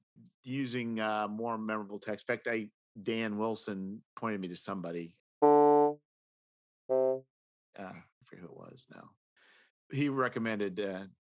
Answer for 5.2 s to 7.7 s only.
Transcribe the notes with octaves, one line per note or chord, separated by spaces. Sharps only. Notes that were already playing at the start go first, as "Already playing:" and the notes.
D3
C3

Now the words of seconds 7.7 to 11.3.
Uh, I forget who it was now. He recommended uh,